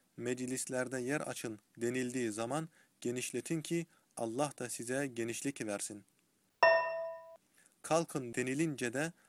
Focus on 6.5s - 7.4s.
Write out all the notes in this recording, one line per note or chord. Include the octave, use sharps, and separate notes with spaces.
E5 B5